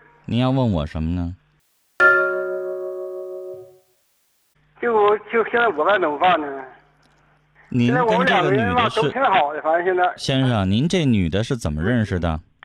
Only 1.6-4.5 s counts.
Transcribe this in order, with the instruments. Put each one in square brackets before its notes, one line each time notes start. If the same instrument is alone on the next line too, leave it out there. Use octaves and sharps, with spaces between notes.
[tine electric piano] F#4 C#5 D#5 [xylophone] F6 A6